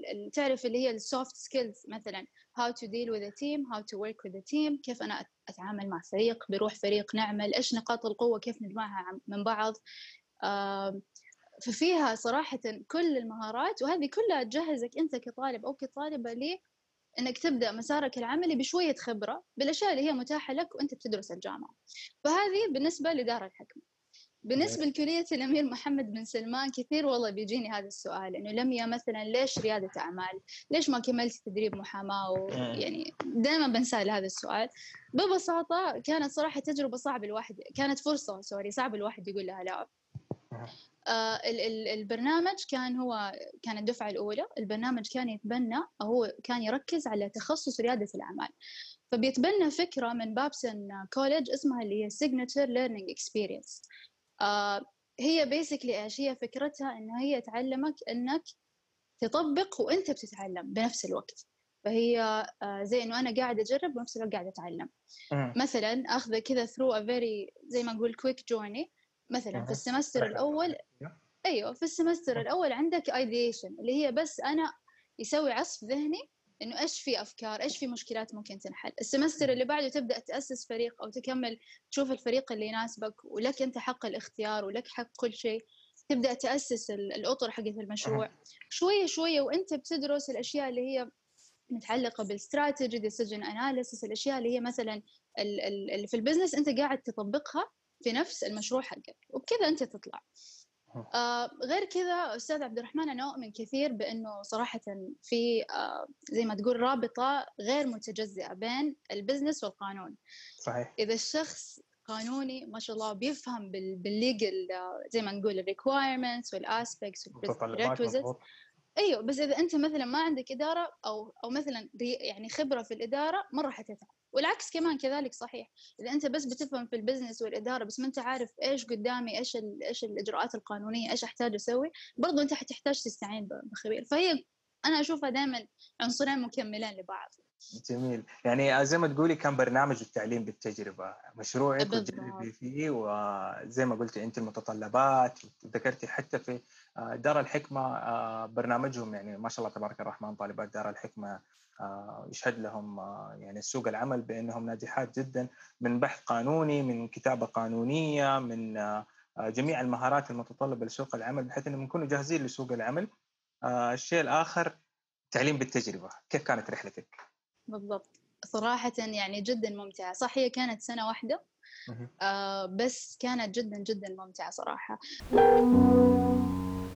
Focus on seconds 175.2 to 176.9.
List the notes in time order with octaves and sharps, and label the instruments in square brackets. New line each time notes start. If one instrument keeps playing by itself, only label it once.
[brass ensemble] B3 [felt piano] G#4 A#4 G5
[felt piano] F#2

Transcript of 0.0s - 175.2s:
تعرف اللي هي ال soft skills مثلا deal with a team how to work with a team كيف أنا أتعامل مع فريق بروح فريق نعمل إيش نقاط القوة كيف نجمعها من بعض. آه ففيها صراحة كل المهارات وهذه كلها تجهزك أنت كطالب أو كطالبة إنك تبدأ مسارك العملي بشوية خبرة بالأشياء اللي هي متاحة لك وأنت بتدرس الجامعة. فهذه بالنسبة لدار الحكم بالنسبة لكليه الامير محمد بن سلمان كثير والله بيجيني هذا السؤال إنه لميا مثلا ليش ريادة أعمال؟ ليش ما كملت تدريب محاماة؟ ويعني دائما بنسأل هذا السؤال. ببساطة كانت صراحة تجربة صعبة الواحد كانت فرصة سوري صعب الواحد يقول لها لا. آه البرنامج كان هو كان الدفعة الأولى البرنامج كان يتبنى هو كان يركز على تخصص ريادة الأعمال. فبيتبنى فكرة من Babson College اسمها اللي هي Signature Learning Experience. آه هي basically إيش؟ هي فكرتها إنه هي تعلمك إنك تطبق وأنت بتتعلم بنفس الوقت. فهي آه زي انه أنا قاعدة أجرب ونفس الوقت قاعدة أتعلم. مثلا اخذه كذا through a very زي ما نقول quick journey مثلا في ال semester الأول أيوه في ال semester الأول عندك ideation اللي هي بس أنا يسوي عصف ذهني إنه إيش في أفكار إيش في مشكلات ممكن تنحل؟ ال semester اللي بعده تبدأ تأسس فريق أو تكمل تشوف الفريق اللي يناسبك ولك أنت حق الاختيار ولك حق كل شيء. تبدأ تأسس الأطر حقت المشروع. شوية شوية وأنت بتدرس الأشياء اللي هي متعلقة بال strategic decision analysis الأشياء اللي هي مثلا اللي في ال business أنت قاعد تطبقها في نفس المشروع حقك. وبكذا أنت تطلع. آه غير كذا أستاذ عبد الرحمن أنا أؤمن كثير بأنه صراحة في آه زي ما تقول رابطة غير متجزئة بين ال business والقانون. صحيح. إذا الشخص قانوني ما شاء الله بيفهم بال legal آه، زي ما نقول ال requirements وال aspects وال requisites أيوه بس إذا أنت مثلا ما عندك إدارة أو أو مثلا يعني خبرة في الإدارة مره حتتعب والعكس كمان كذلك صحيح. إذا أنت بس بتفهم في البزنس والإدارة بس ما أنت عارف إيش قدامي إيش إيش الإجراءات القانونية إيش أحتاج أسوي برضو أنت حتحتاج تستعين بخبير. فهي أنا أشوفها دائما عنصرين مكملين لبعض. جميل. يعني زي ما تقولي كان برنامج التعليم بالتجربة مشروعك وتجربي فيه وزي ما قلتي أنت المتطلبات ذكرتي حتى في آه، دار الحكمة آه، برنامجهم يعني ما شاء الله تبارك الرحمن طالبات دار الحكمة. يشهد لهم يعني سوق العمل بأنهم ناجحات جدا من بحث قانوني من كتابة قانونية من جميع المهارات المتطلبة لسوق العمل بحيث إنهم يكونوا جاهزين لسوق العمل. الشيء الآخر تعليم بالتجربة كيف كانت رحلتك؟ بالضبط. صراحة يعني جدا ممتعة. صح هي كانت سنة واحدة. آه بس كانت جدا جدا ممتعة صراحة.